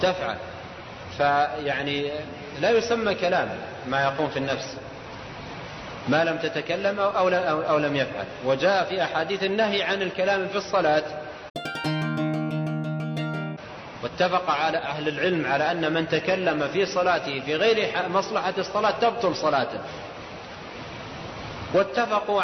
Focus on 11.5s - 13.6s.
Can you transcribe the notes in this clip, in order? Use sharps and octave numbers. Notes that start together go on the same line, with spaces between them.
F5
G5
A#5
D#3 G5 C6
A#3
D#3
A#3
D#3
A#3
D#3
A#3
D#3 F5 A#5
G3 A#3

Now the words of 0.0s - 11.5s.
تفعل. فيعني لا يسمى كلام ما يقوم في النفس. ما لم تتكلم أو, أو لم يفعل. وجاء في أحاديث النهي عن الكلام في الصلاة.